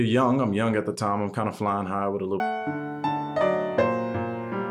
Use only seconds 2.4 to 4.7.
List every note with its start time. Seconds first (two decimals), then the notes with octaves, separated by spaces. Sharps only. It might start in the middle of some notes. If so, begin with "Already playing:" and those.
Already playing: A3 F#5
2.67 D3
3.04 D3 A5
3.36 D#5
3.41 F#3 D5
3.78 A#2 C5
4.14 A#2
4.52 G3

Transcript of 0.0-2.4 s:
young. I'm young at the time. I'm kind of flying high with a little